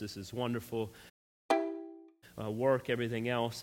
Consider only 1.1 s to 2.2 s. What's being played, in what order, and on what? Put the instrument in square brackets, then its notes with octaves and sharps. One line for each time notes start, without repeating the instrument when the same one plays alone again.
[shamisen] E4 G4